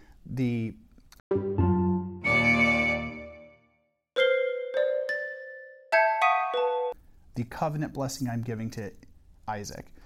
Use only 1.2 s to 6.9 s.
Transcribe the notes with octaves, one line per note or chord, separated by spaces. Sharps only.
G2 G3
F#2 F#3 F4 A5
D#2 A#2 D5 C#7
B4 C5 F6 C7 G7
C5 D5
A6
E5 A5 G6 G#6 C#7
F5 F#5 C#6 D#6 B6 D#7
B4 A5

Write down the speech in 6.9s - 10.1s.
the covenant blessing I'm giving to Isaac.